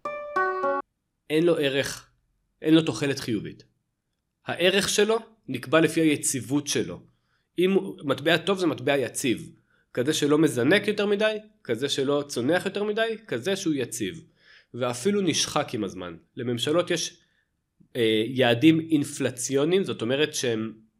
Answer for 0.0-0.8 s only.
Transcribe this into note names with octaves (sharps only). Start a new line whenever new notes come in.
D5
F#4
C#4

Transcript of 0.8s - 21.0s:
אין לו ערך, אין לו תוחלת חיובית. הערך שלו נקבע לפי היציבות שלו. אם מטבע טוב זה מטבע יציב. כזה שלא מזנק יותר מדי, כזה שלא צונח יותר מדי, כזה שהוא יציב. ואפילו נשחק עם הזמן. לממשלות יש אה, יעדים אינפלציוניים, זאת אומרת שהן